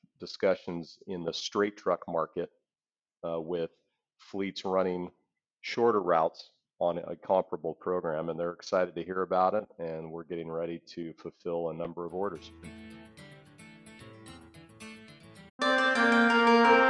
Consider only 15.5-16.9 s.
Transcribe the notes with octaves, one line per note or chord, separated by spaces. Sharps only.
C4 D5
D5
A#3 G5
G5
A#3 A#4
A#4
C4 A#4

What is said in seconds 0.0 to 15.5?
discussions in the straight truck market uh, with fleets running shorter routes on a comparable program, and they're excited to hear about it, and we're getting ready to fulfill a number of orders.